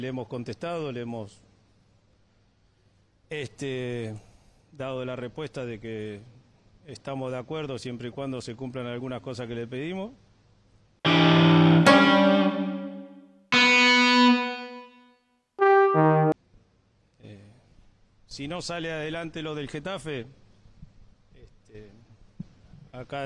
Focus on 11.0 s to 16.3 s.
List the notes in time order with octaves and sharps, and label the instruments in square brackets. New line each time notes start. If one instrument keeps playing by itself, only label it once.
[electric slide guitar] E3 G4 [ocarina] D4
[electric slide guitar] G3 [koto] C#4
[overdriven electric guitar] B3
[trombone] G4
D#3